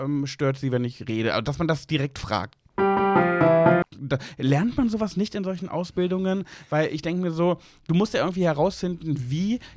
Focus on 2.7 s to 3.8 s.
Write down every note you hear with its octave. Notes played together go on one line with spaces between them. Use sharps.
G3 G4
G3 G4
F3 F4
E3 E4
F3 F4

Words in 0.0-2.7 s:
ähm, stört Sie, wenn ich rede? Also, dass man das direkt fragt.